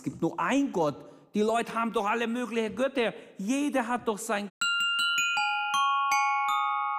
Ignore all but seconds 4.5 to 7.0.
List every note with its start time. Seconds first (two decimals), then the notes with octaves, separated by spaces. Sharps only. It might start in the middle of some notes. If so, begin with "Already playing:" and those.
4.61 F6 F7
4.80 F7
4.99 F6 F#7
5.18 D#7
5.37 G#5
5.74 C#6
6.11 G#5 C#7
6.49 D#6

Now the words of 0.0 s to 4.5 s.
gibt nur einen Gott. Die Leute haben doch alle möglichen Götter. Jeder hat doch seinen